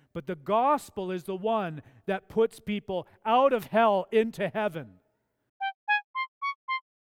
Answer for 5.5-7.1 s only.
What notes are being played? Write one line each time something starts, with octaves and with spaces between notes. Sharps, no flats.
G5
G#5
C6
C#6
C6